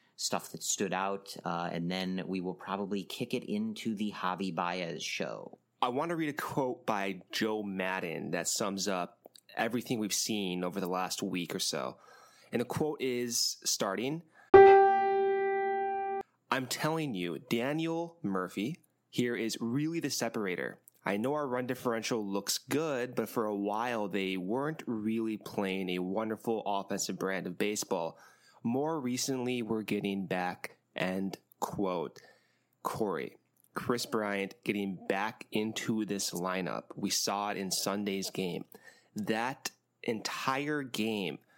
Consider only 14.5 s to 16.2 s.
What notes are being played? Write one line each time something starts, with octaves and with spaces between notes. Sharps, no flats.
G4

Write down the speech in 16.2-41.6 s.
I'm telling you, Daniel Murphy here is really the separator. I know our run differential looks good, but for a while they weren't really playing a wonderful offensive brand of baseball. More recently, we're getting back, end quote. Corey, Kris Bryant getting back into this lineup. We saw it in Sunday's game. That entire game